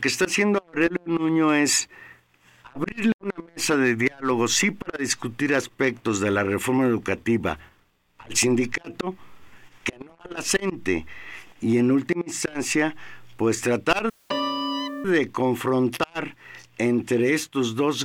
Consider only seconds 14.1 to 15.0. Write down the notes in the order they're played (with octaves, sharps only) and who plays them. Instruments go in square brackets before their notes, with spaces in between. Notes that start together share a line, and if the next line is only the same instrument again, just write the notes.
[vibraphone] C#4 [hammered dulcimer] D5 [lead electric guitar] B5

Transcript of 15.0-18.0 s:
de confrontar entre estos dos